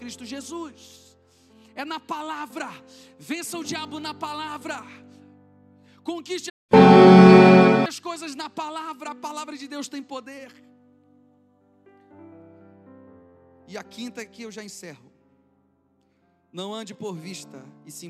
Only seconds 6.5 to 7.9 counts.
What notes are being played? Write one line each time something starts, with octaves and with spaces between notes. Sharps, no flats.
C#3 F#3 A3 C4 F#4 A4 F#5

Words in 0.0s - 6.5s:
Cristo Jesus. É na palavra. Vença o diabo na palavra. Conquiste